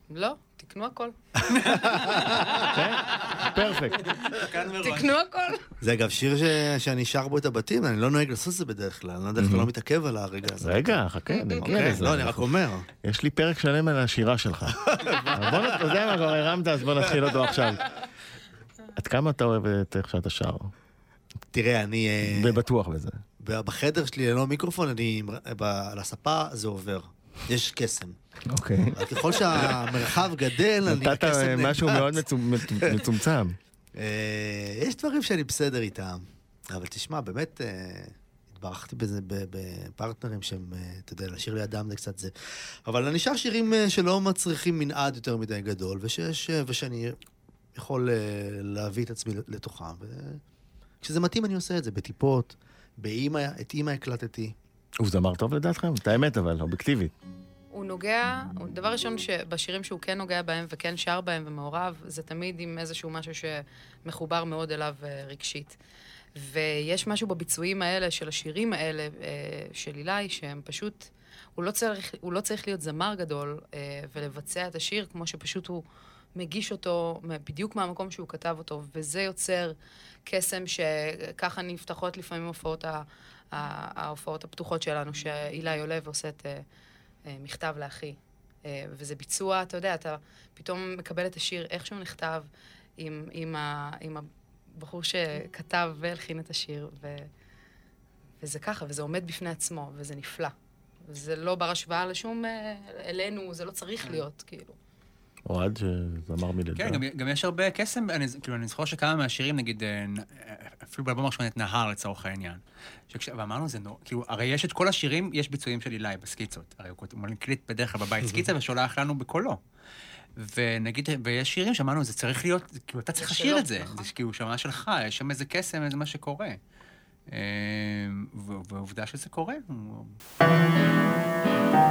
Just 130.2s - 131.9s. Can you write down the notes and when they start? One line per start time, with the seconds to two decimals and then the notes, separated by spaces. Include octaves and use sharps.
130.40 E3 F3
130.75 G#3 B3 D4
131.10 F3
131.44 G#3 B3 D4
131.73 D#3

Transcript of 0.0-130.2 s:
לא, תקנו הכל. פרפקט. תקנו הכל. זה אגב שיר ש- שאני שר בו את הבתים, אני לא נוהג לעשות את זה בדרך כלל, אני בדרך כלל לא מתעכב על הרגע הזה. רגע, חכה, נגיע אוקיי, לזה. לא, אני רק אומר. יש לי פרק שלם על השירה שלך. בוא, נת- אתה יודע מה, כבר הרמת, אז בוא נתחיל אותו עכשיו. עד כמה אתה אוהב את איך שאתה שר? תראה, אני... אה, ובטוח בזה. בחדר שלי ללא מיקרופון, אני... על הספה זה עובר. יש קסם. אוקיי. אבל ככל שהמרחב גדל, אני... נתת משהו. מאוד מצומצם. אה, יש דברים שאני בסדר איתם, אבל תשמע, באמת אה, התברכתי בזה בפרטנרים שהם, אה, אתה יודע, לשיר לידם זה קצת זה. אבל אני שר שירים שלא מצריכים מנעד יותר מדי גדול, ושיש, ושאני יכול להביא את עצמי לתוכם. וכשזה מתאים אני עושה את זה, בטיפות, באימא, את אימא הקלטתי. הוא זמר טוב לדעתכם? את האמת אבל, אובייקטיבית. הוא נוגע, דבר ראשון שבשירים שהוא כן נוגע בהם וכן שר בהם ומעורב, זה תמיד עם איזשהו משהו שמחובר מאוד אליו אה, רגשית. ויש משהו בביצועים האלה, של השירים האלה, אה, של אילי, שהם פשוט, הוא לא צריך, הוא לא צריך להיות זמר גדול אה, ולבצע את השיר כמו שפשוט הוא מגיש אותו בדיוק מהמקום שהוא כתב אותו, וזה יוצר קסם שככה נפתחות לפעמים הופעות, ה- ההופעות הפתוחות שלנו, שאילי עולה ועושה את... אה, אה, מכתב לאחי. אה, וזה ביצוע, אתה יודע, אתה פתאום מקבל את השיר איך שהוא נכתב עם, עם, ה, עם הבחור שכתב והלחין את השיר, ו, וזה ככה, וזה עומד בפני עצמו, וזה נפלא. זה לא בר השוואה לשום, אה, אלינו, זה לא צריך להיות, כאילו. אוהד שזמר מלידה. כן, גם, גם יש הרבה קסם, אני, כאילו, אני זוכר שכמה מהשירים, נגיד, אה, נ- אפילו באלבום הראשון את נהר לצורך העניין. שכש, ואמרנו, זה נורא, כאילו, הרי יש את כל השירים, יש ביצועים של אילי בסקיצות. הרי הוא מקליט בדרך כלל בבית סקיצה ושולח לנו בקולו. ונגיד, ויש שירים שאמרנו, זה צריך להיות, כאילו, אתה צריך לשיר את זה. נכון. זה כאילו שמה שלך, יש שם איזה קסם, איזה מה שקורה. אה, ו- ועובדה שזה קורה, הוא